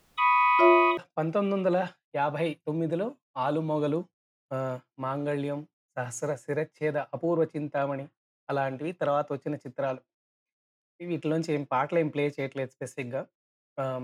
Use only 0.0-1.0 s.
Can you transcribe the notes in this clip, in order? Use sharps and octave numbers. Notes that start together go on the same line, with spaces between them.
B5 C#6 D#6
F4 C#5 E5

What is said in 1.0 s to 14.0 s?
పంతొమ్మిది వందల యాభై తొమ్మిదిలో ఆలుమొగలు ఆ, మాంగళ్యం సహస్ర శిరచ్ఛేద అపూర్వ చింతామణి అలాంటివి తర్వాత వచ్చిన చిత్రాలు. వీటిలోంచి ఏం పాటలు ఏం ప్లే చేయట్లేదు స్పెసిఫిక్గా.